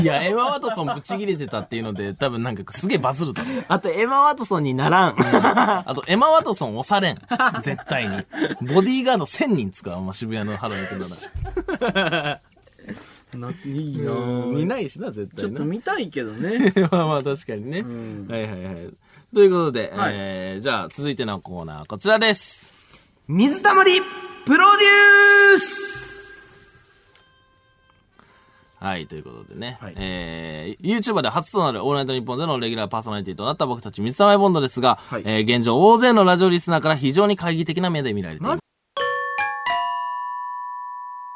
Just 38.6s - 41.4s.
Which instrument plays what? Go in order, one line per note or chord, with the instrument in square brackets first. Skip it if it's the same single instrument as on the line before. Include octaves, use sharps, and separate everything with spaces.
[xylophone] B4 C#5 [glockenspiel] C#6 A6
[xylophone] G#5 G#6
[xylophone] F5 B6 [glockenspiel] B5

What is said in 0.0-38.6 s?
いや、エマ・ワトソンブチ切れてたっていうので、多分なんかすげえバズると思う。あと、エマ・ワトソンにならん。あと、エマ・ワトソン押されん。絶対に。ボディーガード1000人使う、ま渋谷のハロウィン行くなら。いい見ないしな、絶対なちょっと。見たいけどね。まあまあ確かにね。はいはいはい。ということで、はいえー、じゃあ続いてのコーナーこちらです。水溜りプロデュースはい、ということでね。はいえー、YouTuber で初となるオールナイトニッポンでのレギュラーパーソナリティとなった僕たち水溜りボンドですが、はいえー、現状大勢のラジオリスナーから非常に懐疑的な目で見られています。